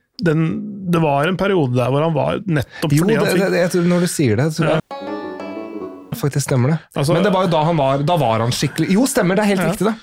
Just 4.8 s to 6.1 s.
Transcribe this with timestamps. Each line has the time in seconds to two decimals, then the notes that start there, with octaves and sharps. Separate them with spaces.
4.91 C#4
5.01 G2
5.07 G#2 D4
5.23 F#2
5.40 G2 E4
5.56 A2
5.72 G#2
5.80 F#2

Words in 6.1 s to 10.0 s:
faktisk stemmer det. Altså- men det var jo da han var Da var han skikkelig Jo, stemmer, det er helt Ja. riktig, det.